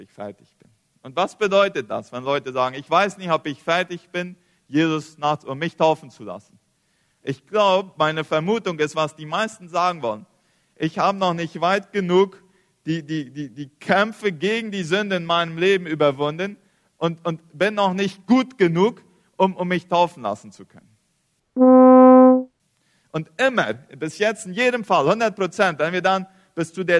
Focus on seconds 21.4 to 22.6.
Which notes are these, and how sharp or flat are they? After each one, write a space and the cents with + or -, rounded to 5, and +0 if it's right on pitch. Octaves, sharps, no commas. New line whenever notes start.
C4 -35